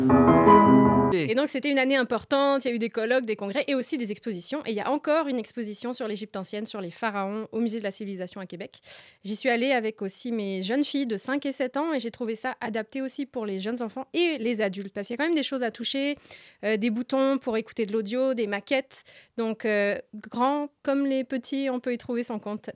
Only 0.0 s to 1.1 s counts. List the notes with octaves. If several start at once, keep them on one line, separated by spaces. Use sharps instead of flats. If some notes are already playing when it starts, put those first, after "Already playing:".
Already playing: C3
E2
E3 C6
G#3 B5
C3
E2